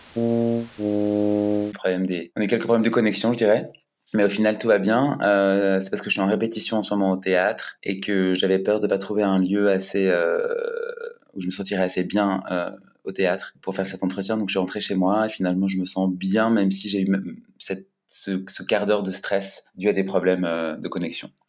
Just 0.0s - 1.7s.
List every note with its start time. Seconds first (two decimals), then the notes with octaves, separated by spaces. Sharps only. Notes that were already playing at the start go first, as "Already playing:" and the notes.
0.16 A#2
0.80 G#2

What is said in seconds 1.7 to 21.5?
problèmes des, quelques problèmes de connexion, je dirais. Mais au final, tout va bien. Euh, c'est parce que je suis en répétition en ce moment au théâtre et que j'avais peur de pas trouver un lieu assez euh, où je me sentirais assez bien euh, au théâtre pour faire cet entretien. Donc, je suis rentré chez moi et finalement, je me sens bien, même si j'ai eu ce quart d'heure de stress dû à des problèmes euh, de connexion.